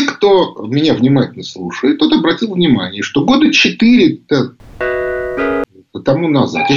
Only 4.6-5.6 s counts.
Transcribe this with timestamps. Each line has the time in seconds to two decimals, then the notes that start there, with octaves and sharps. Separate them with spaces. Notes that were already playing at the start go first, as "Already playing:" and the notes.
4.81 F#4 B4 D#5 E5
5.37 C#4 G#4 A#4 B4 C#5 E5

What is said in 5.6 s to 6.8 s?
тому назад, я